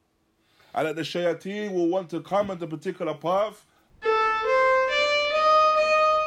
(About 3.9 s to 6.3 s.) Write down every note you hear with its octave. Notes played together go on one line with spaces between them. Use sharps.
A4
C5
D5
D#5
D#5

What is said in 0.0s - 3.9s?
And that the shayateen will want to come into a particular path,